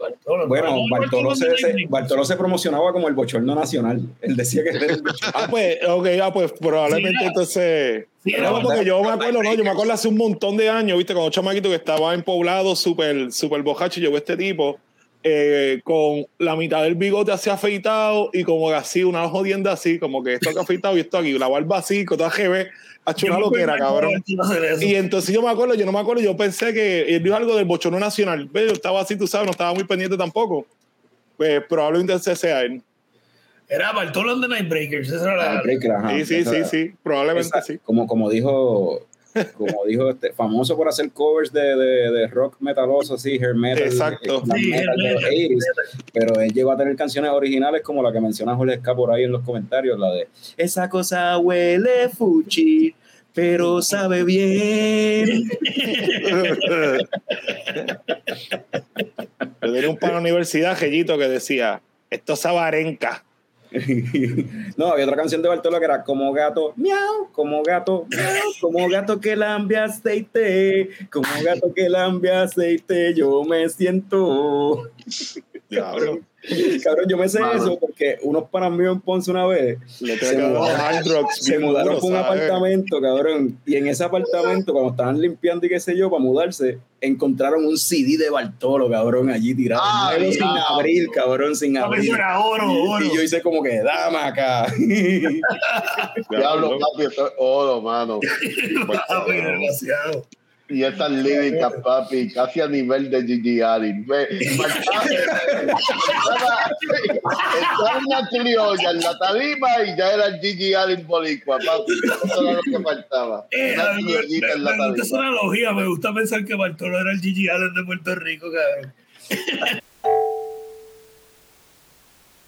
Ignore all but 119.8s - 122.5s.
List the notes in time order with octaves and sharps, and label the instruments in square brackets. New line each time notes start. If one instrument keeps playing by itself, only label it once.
[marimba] A4 E5 F#5 G5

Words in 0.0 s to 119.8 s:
Bartolo, Bueno, no, Bartolo se, se- no, Bartolo se promocionaba como el bochorno nacional. Él decía que era el bochorno. Ah, pues, ok, ah, pues probablemente Sí, entonces. Sí, No, era porque yo me acuerdo, no, yo me acuerdo hace un montón de años, viste, cuando chamaquito que estaba en poblado, súper, súper bojacho, y llegó este tipo eh, con la mitad del bigote así afeitado y como que así, una jodienda así, como que esto acá afeitado y esto aquí, la barba así, con toda GB, ha hecho Yo una loquera, cabrón. de. Y entonces yo me acuerdo, yo no me acuerdo, yo pensé que él dijo algo del bochorno nacional. Ve, Yo estaba así, tú sabes, no estaba muy pendiente tampoco. Pues probablemente ese sea él. Era Bartolo the Nightbreakers. Esa era la. Ah, Breaker, ajá. Sí, sí, sí, sí, probablemente esa- sí. Como, como dijo, como dijo este, famoso por hacer covers de, de, de rock metaloso, así, hair metal, Exacto. Sí, metal metal, 80s, pero él llegó a tener canciones originales como la que menciona Jorge Ska por ahí en los comentarios, la de Esa cosa huele fuchi, pero sabe bien. Yo tenía un pan universidad, Gellito, que decía, esto es abarenca. no, había otra canción de Bartolo que era como gato, miau, como gato, miau, como gato que lambe aceite, como gato que lambe aceite, yo me siento. Cabrón, yo me sé Mano. eso porque unos panas míos en Ponce una vez Le Se mudaron- rocks se mudaron duros, con un ¿sabes? apartamento, cabrón. Y en ese apartamento, cuando estaban limpiando y qué sé yo, para mudarse, encontraron un CD de Bartolo, cabrón, allí tirado. Ay, Nuevo sin abrir, cabrón, sin abrir. eso era oro, oro. Y yo hice como que, dame acá. Diablo, papi, es oro, mano. Papi, demasiado. Y esas líricas, papi, casi a nivel de Gigi faltaba- Estaba en una criolla en la tarima y ya era el Gigi Allen boricua, papi. Eso era lo que faltaba. Eh, Una criollita en la me- me gusta esa analogía. Me gusta pensar que Bartolo era el Gigi Allen de Puerto Rico, cabrón.